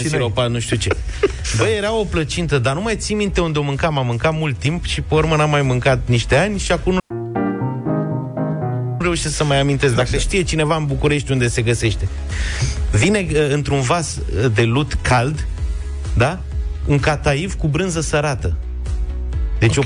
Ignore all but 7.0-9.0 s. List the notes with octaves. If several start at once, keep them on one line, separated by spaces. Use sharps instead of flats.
A#2
G3 A#3 D4 G4
C3
D#3 G#3 C4 D#4
C3
D#3 G#3 C4 D#4
B2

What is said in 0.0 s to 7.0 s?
însiropat, nu știu ce. Băi, era o plăcintă, dar nu mai țin minte unde o mâncam. Am mâncat mult timp și pe urmă n-am mai mâncat niște ani și acum nu